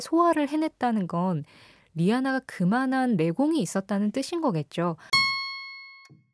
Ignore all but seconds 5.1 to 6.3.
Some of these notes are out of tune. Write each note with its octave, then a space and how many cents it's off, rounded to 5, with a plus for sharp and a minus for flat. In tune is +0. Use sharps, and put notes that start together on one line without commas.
C#6 -30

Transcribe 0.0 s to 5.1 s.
소화를 해냈다는 건 리아나가 그만한 내공이 있었다는 뜻인 거겠죠.